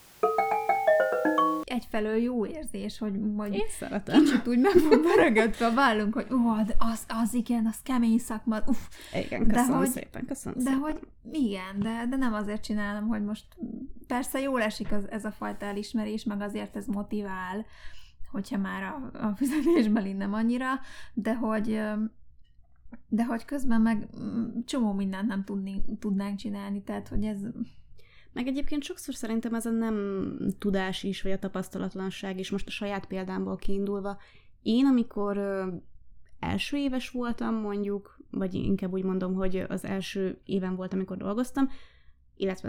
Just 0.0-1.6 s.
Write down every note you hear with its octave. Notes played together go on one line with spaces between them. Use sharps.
A4
G5
G#5
G5
D#5
C5
B4
D#4
C#6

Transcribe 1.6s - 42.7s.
egyfelől jó érzés, hogy majd én szeretem. kicsit úgy meg van rögödve a vállunk, hogy ó, de az, az igen, az kemény szakma, uff. Igen, köszönöm de hogy, szépen, köszönöm De szépen. hogy igen, de, de nem azért csinálom, hogy most persze jól esik az, ez a fajta elismerés, meg azért ez motivál, hogyha már a, a fizetésbeli nem annyira, de hogy de hogy közben meg mm, csomó mindent nem tudni, tudnánk csinálni, tehát hogy ez... Meg egyébként sokszor szerintem ez a nem tudás is, vagy a tapasztalatlanság is, most a saját példámból kiindulva. Én, amikor első éves voltam, mondjuk, vagy inkább úgy mondom, hogy az első éven volt, amikor dolgoztam, illetve